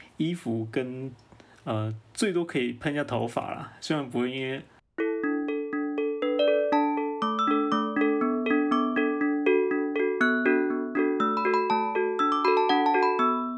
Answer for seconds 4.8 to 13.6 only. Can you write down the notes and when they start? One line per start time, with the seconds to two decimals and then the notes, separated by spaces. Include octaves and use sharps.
4.98 E4 A4
5.24 D4
5.48 A4
5.73 D4
5.98 A4
6.22 D4 B4
6.39 D5
6.48 A4
6.72 D4 A5
6.97 A4
7.22 A3 D6
7.39 E6
7.47 D4 A4
7.72 A3 D6
7.96 D4 A4
8.21 B3
8.46 D4 A4
8.71 B3 D6
8.96 D4 A4
9.21 D4
9.46 F#4 A4
9.71 D4
9.96 F#4 A4
10.21 B3 F#6
10.46 D4 F#4 A4
10.70 B3
10.95 D4 F#4 A4
11.20 A3 E6
11.37 B5
11.45 F#4 A4
11.54 B5
11.70 A3 A5
11.95 F#4 A4
12.19 D4 E6
12.32 D6
12.45 F#4 A4 B5
12.57 A5
12.69 D4 F#5
12.86 A5
12.94 F#4 A4
13.03 B5
13.19 B3 E6